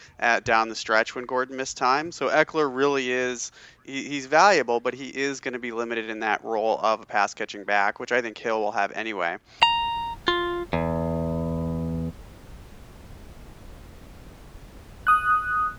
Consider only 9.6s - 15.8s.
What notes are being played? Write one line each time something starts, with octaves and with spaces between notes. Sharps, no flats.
A#5
F4
E2
D#6 F#6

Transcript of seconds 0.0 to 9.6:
at, down the stretch when Gordon missed time. So Ekeler really is he, he's valuable, but he is going to be limited in that role of a pass catching back, which I think Hill will have anyway.